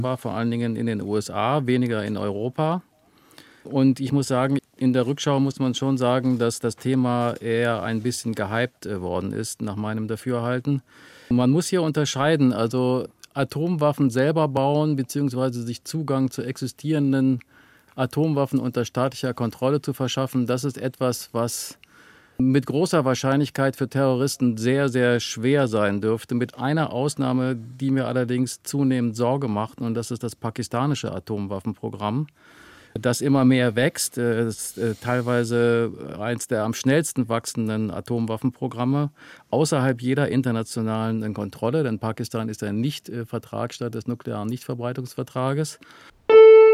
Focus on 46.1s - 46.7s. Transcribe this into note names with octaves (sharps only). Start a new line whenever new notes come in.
A4